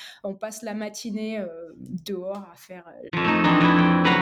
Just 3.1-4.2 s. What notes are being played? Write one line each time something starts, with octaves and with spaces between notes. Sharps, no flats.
F2 F3
A3 D#4
E3 C4 D4 D#4
F2 E4
G5
C#3 F#3 B4 F#5 A#5 C6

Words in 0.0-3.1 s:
On passe la matinée dehors à faire